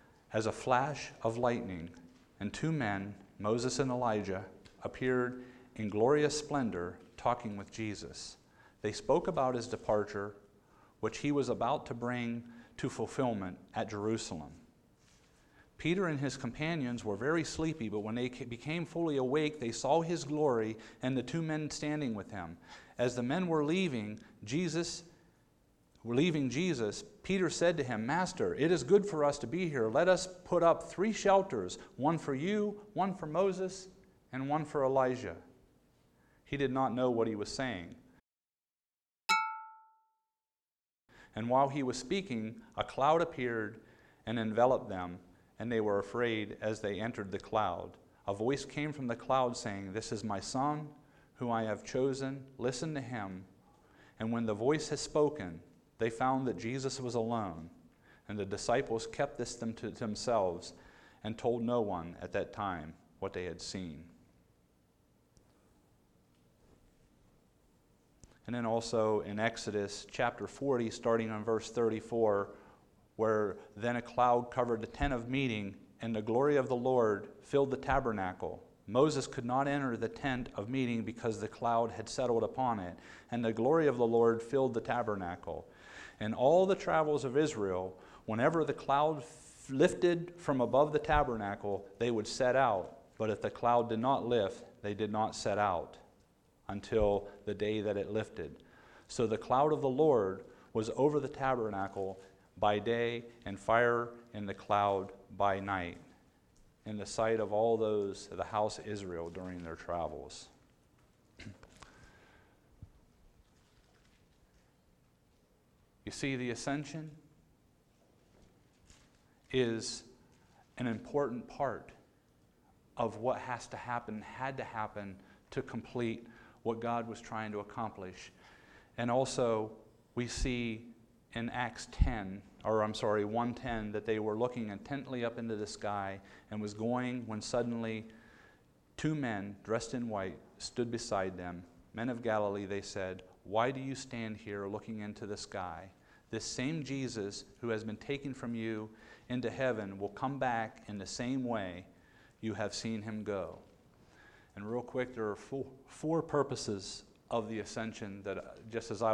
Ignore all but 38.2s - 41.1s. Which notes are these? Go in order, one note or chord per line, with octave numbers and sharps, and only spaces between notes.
A5 E6 F6 C#7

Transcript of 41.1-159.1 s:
And while he was speaking, a cloud appeared and enveloped them, and they were afraid as they entered the cloud. A voice came from the cloud saying, This is my son, who I have chosen. Listen to him. And when the voice had spoken, they found that Jesus was alone. And the disciples kept this to themselves and told no one at that time what they had seen. And then also in Exodus chapter 40, starting on verse 34, where then a cloud covered the tent of meeting, and the glory of the Lord filled the tabernacle. Moses could not enter the tent of meeting because the cloud had settled upon it, and the glory of the Lord filled the tabernacle. And all the travels of Israel, whenever the cloud lifted from above the tabernacle, they would set out. But if the cloud did not lift, they did not set out until the day that it lifted. So the cloud of the Lord was over the tabernacle by day, and fire in the cloud by night, in the sight of all those of the house of Israel during their travels. you see, the ascension is an important part of what has to happen, had to happen to complete what God was trying to accomplish. And also, we see in Acts 10, or I'm sorry, 110, that they were looking intently up into the sky and was going when suddenly two men dressed in white stood beside them. Men of Galilee, they said, Why do you stand here looking into the sky? This same Jesus who has been taken from you into heaven will come back in the same way you have seen him go. And real quick, there are four, four purposes of the ascension that, just as I